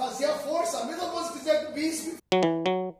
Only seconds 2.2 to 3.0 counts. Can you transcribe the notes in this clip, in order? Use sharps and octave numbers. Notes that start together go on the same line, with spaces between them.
F#3
E3
F#3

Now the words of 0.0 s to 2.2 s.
fazer a força, a mesma coisa que fizer com o bíceps,